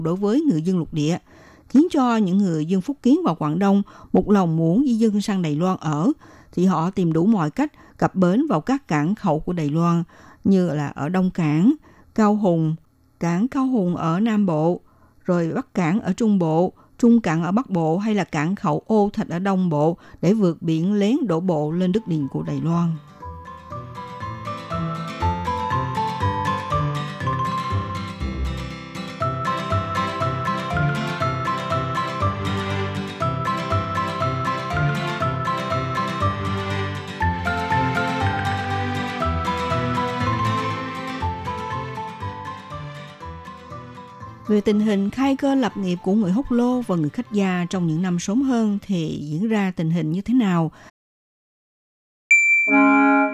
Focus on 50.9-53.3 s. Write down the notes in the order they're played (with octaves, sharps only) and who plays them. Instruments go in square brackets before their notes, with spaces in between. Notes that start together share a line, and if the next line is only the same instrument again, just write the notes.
[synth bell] D7
[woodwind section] G#3 C#4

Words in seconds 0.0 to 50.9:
đối với người dân lục địa, khiến cho những người dân Phúc Kiến và Quảng Đông một lòng muốn di dân sang Đài Loan ở, thì họ tìm đủ mọi cách cập bến vào các cảng khẩu của Đài Loan như là ở Đông Cảng, Cao Hùng, cảng Cao Hùng ở Nam Bộ, rồi Bắc Cảng ở Trung Bộ, Trung Cảng ở Bắc Bộ hay là cảng khẩu Ô Thạch ở Đông Bộ để vượt biển lén đổ bộ lên đất liền của Đài Loan. Về tình hình khai cơ lập nghiệp của người hốc lô và người khách gia trong những năm sớm hơn thì diễn ra tình hình như thế nào?